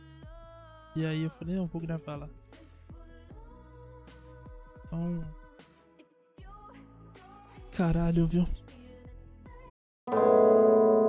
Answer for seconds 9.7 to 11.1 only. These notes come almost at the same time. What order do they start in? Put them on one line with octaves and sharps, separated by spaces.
B3 A2 G#3 F#2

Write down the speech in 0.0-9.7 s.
E aí eu falei, não, vou gravar lá. Então. Caralho, viu?